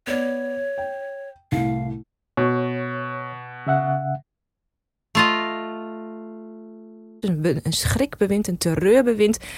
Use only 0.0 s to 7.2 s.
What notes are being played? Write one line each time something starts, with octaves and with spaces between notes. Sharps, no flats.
B3 C#5 D5
G5
C2 A2 F5
B2 C#5
C#3 E5 F#5
A3 F4 D#5